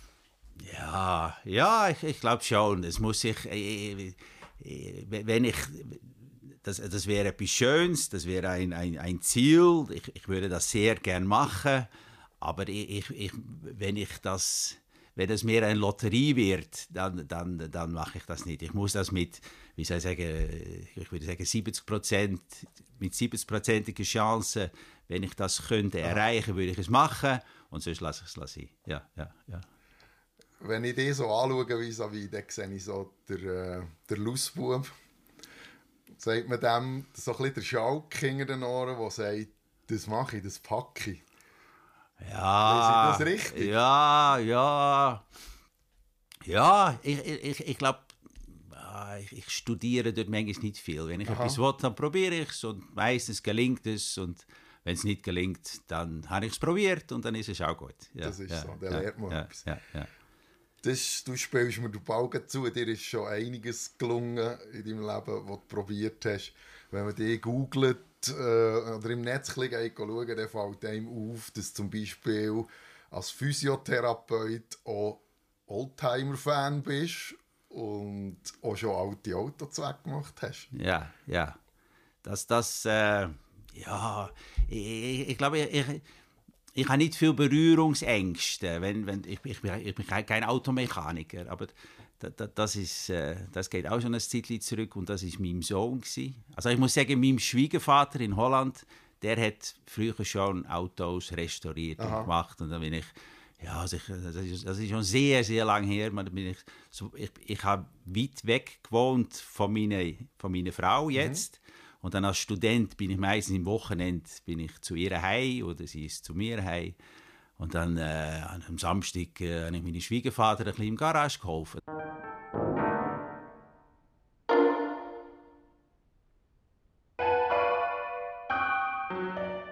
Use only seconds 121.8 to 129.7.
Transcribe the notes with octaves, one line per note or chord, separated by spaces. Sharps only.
D#3
G5
A4
G#1 E2 A#2
D3 A3 B3 D#4 A#4
D4 F4 A#4
B4 F#5 G#5 A5
B4 D5 F5 B5 C#6
G5 C#6 D#6 F#6
F#3
D5